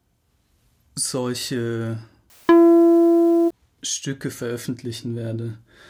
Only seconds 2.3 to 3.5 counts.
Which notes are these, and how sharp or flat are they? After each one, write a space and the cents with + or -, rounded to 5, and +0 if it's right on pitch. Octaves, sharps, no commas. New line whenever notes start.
E4 +40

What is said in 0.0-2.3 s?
solche